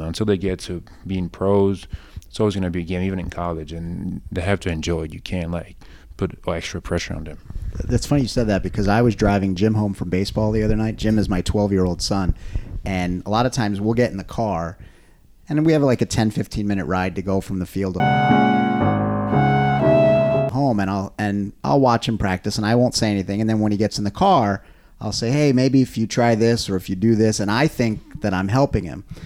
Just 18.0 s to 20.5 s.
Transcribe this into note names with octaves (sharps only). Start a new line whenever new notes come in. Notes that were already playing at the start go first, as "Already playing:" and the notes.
Already playing: E1 D#2 C#3 G#3 F#5
A#2 G#3 C#4
G#1 G#2 D#3
C#2 C#3 G#3 D#4 F#5
E1 D#2 C#3 G#3 D#4 E5
C#3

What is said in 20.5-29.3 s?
home and I'll and I'll watch him practice and I won't say anything and then when he gets in the car I'll say hey maybe if you try this or if you do this and I think that I'm helping him.